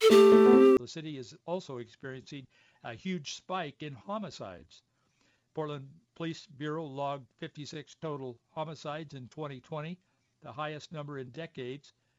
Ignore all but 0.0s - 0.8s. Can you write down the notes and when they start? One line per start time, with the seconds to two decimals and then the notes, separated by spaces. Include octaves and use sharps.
0.02 A4
0.10 A3 G4
0.32 A3
0.46 B3
0.53 C4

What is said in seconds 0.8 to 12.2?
The city is also experiencing a huge spike in homicides. Portland Police Bureau logged 56 total homicides in 2020, the highest number in decades.